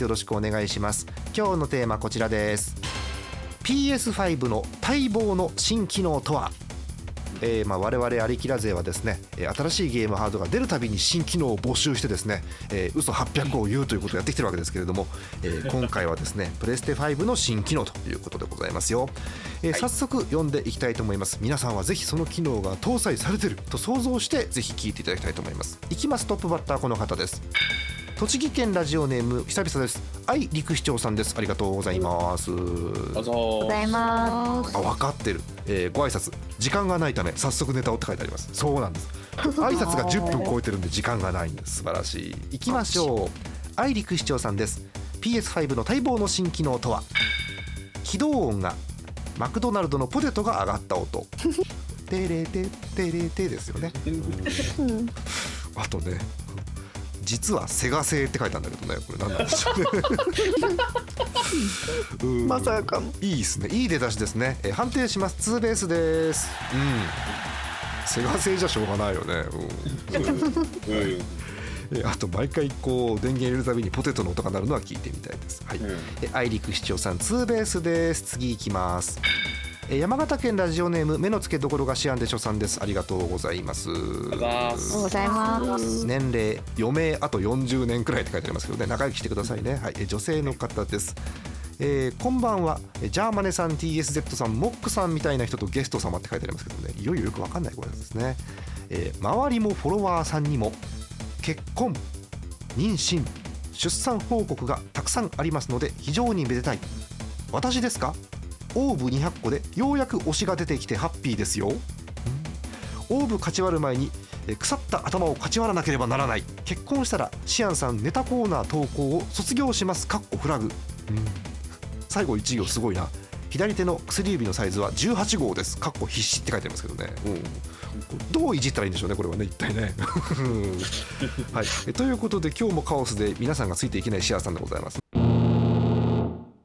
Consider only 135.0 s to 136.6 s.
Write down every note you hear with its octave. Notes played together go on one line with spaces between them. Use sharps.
E2 A#2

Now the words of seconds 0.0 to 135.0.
よろしくお願いします。今日のテーマこちらです。PS5 の待望の新機能とは？えーまあ我々アリキラ勢はですねえー新しいゲームハードが出るたびに新機能を募集してですね、えー、嘘800を言うということをやってきてるわけですけれども、えー 今回はですねプレステ5の新機能ということでございますよ、えー早速読んでいきたいと思います。皆さんはぜひその機能が搭載されてると想像してぜひ聞いていただきたいと思います。いきます。トップバッターこの方です。栃木県ラジオネーム久々です愛陸市長さんです。ありがとうございます。どうぞ。ございます。あ分かってる、えーご挨拶。時間がないため早速ネタをって書いてあります。そうなんです。挨拶が10分超えてるんで時間がないんです素晴らしい。行きましょう。愛陸市長さんです。PS5 の待望の新機能とは？起動音がマクドナルドのポテトが上がった音。テレテテレテですよね。あとね実はセガ製って書いたんだけどねこれ何なんでしょう。ねうん。まさかの。いいですね。いい出だしですね、えー判定します。ツーベースです。うん。セガ製じゃしょうがないよね、うん。うん。えーあと毎回こう電源入れるたびにポテトの音が鳴るのは聞いてみたいです。はい、うん。え愛陸市長さんツーベースです。次行きます。えー山形県ラジオネーム目の付けどころがシアンでしょさんです。ありがとうございます。ありがとうございます。年齢余命あと40年くらいって書いてありますけどね。仲良くしてくださいね。はい。え女性の方です。えーこんばんは。えジャーマネさん TSZ さんモックさんみたいな人とゲスト様って書いてありますけどね。いよいよよくわかんない声ですね、えー周りもフォロワーさんにも結婚妊娠出産報告がたくさんありますので非常にめでたい。私ですか？オーブ200個でようやく推しが出てきてハッピーですよ。オーブ勝ち割る前に腐った頭を勝ち割らなければならない。結婚したらシアンさんネタコーナー投稿を卒業します。かっこフラグ、最後1行すごいな。左手の薬指のサイズは18号です。かっこ必死って書いてありますけどね、どういじったらいいんでしょうねこれはね。一体ね。はい。えということで今日もカオスで皆さんがついていけないシアンさんでございます。